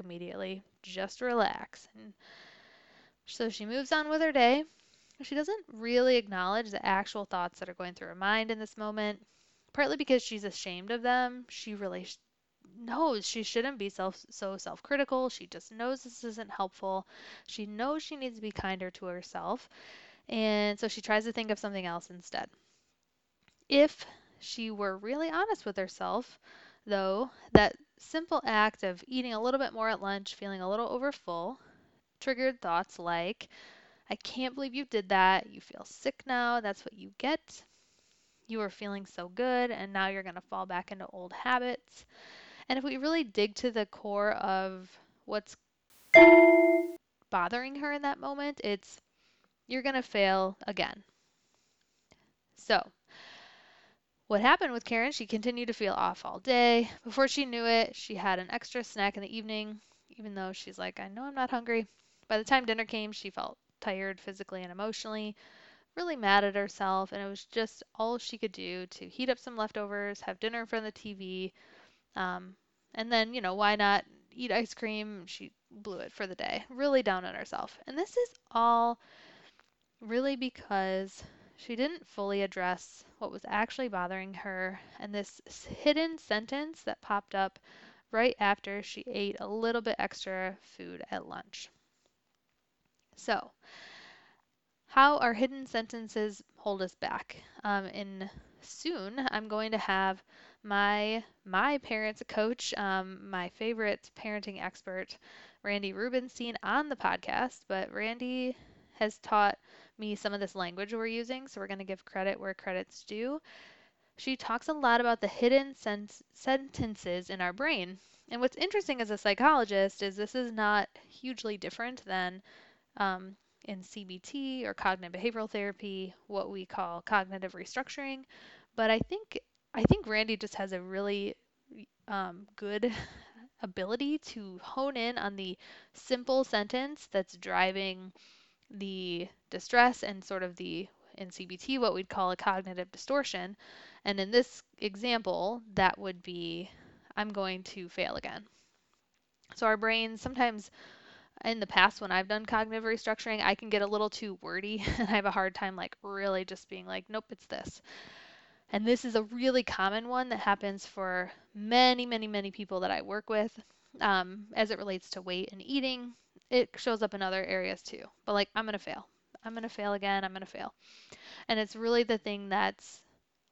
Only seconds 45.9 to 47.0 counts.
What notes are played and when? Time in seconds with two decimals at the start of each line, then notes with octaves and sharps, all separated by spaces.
46.14 E4 F4 E5 C7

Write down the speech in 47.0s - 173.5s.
bothering her in that moment, it's you're going to fail again. So, what happened with Karen, she continued to feel off all day. Before she knew it, she had an extra snack in the evening, even though she's like, I know I'm not hungry. By the time dinner came, she felt tired physically and emotionally really mad at herself, and it was just all she could do to heat up some leftovers, have dinner in front of the TV, um, and then, you know, why not eat ice cream? She blew it for the day, really down on herself. And this is all really because she didn't fully address what was actually bothering her, and this hidden sentence that popped up right after she ate a little bit extra food at lunch. So, how our hidden sentences hold us back. Um, and soon I'm going to have my my parents coach, um, my favorite parenting expert, Randi Rubenstein, on the podcast. But Randi has taught me some of this language we're using, so we're going to give credit where credit's due. She talks a lot about the hidden sen- sentences in our brain. And what's interesting as a psychologist is this is not hugely different than um, in CBT or cognitive behavioral therapy, what we call cognitive restructuring. But I think I think Randi just has a really um, good ability to hone in on the simple sentence that's driving the distress and sort of the in CBT what we'd call a cognitive distortion. And in this example, that would be I'm going to fail again. So our brains sometimes in the past when I've done cognitive restructuring, I can get a little too wordy and I have a hard time like really just being like, nope, it's this. And this is a really common one that happens for many, many, many people that I work with um, as it relates to weight and eating. It shows up in other areas too. But like, I'm going to fail. I'm going to fail again. I'm going to fail. And it's really the thing that's